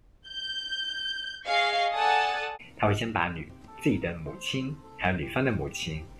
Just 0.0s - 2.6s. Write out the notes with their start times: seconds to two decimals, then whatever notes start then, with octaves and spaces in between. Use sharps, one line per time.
0.26 G6
1.47 G#4 D#5 F5 C#6 C7
1.93 A4 D5 F#5 G#5 A5 D#6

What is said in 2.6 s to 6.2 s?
他会先把女自己的母亲还有女方的母亲